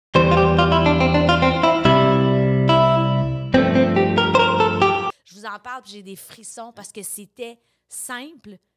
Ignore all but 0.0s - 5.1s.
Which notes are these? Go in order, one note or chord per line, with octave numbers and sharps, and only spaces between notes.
E2 E3 G3 C5
F4
G4
F4
E4
D4
C4
D4
F4
C4
E4
C2 C3 G3 E4
E4
G2 F3 A3 C4
C4
G4
A#4
C5
A#4
A4
G4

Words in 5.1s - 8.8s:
Je vous en parle, j'ai des frissons parce que c'était simple,